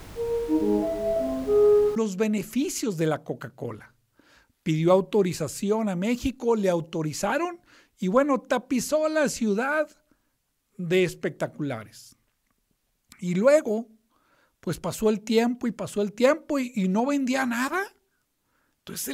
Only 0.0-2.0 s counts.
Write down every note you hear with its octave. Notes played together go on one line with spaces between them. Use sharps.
A#4
D#4
G#3
E5
C4
G#4